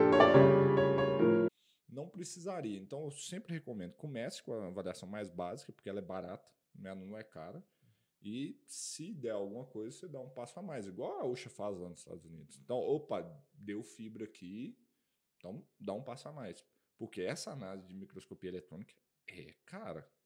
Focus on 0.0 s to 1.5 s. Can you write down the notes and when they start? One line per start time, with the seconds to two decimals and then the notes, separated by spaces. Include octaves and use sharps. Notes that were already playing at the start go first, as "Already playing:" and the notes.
Already playing: A#2 F3 D4 F4 G4 A4
0.12 C#5
0.20 D5
0.34 C#3 G3 C#5
0.77 C#5
0.98 C#5
1.19 A2 F3 A#4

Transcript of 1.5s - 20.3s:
não precisaria. Então, eu sempre recomendo, comece com a avaliação mais básica, porque ela é barata né? não é cara. E se der alguma coisa, você dá um passo a mais, igual a Oxa faz lá nos Estados Unidos. Então, opa, deu fibra aqui, então dá um passo a mais. Porque essa análise de microscopia eletrônica é cara.